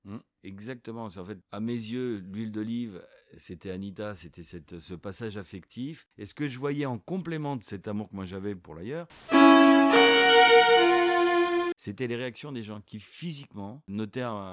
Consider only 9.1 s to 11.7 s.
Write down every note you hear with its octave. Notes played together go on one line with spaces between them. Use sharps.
C#4 E4
A#4 F#5
F4